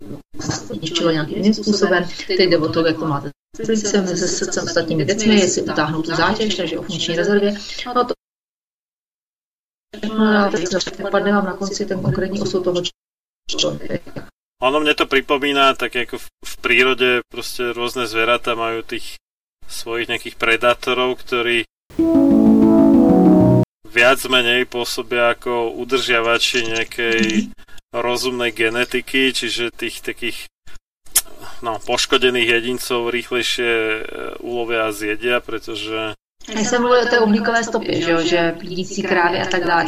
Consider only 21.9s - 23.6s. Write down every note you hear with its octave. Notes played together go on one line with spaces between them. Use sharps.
E4
C#4
A3
A3
E4
C#4
B3
F#3
D#4
B2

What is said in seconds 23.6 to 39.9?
viac menej pôsobia ako udržiavači nejakej rozumnej genetiky, čiže tých takých no, poškodených jedincov rýchlejšie e, ulovia a zjedia, pretože Já jsem mluvil o té uhlíkové stopě, že, jo, že plídící krávy a tak dále.